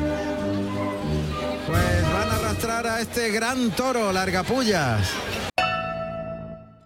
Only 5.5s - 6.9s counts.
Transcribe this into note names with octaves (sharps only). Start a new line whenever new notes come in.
D#1 A1 E5 F#5 E6 A6 E7